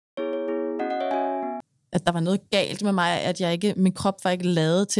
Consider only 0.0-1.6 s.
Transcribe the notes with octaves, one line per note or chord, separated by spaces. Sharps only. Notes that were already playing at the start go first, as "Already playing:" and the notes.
B3 E4 G#4 C#5
C#5
B3 E4 G#4
C#4 F#4 D#5 F#5
D#5 F#5
C#5 E5
C#4 F#4 E5 G#5
B3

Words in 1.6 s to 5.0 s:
at der var noget galt med mig, at jeg ikke, min krop var ikke lavet til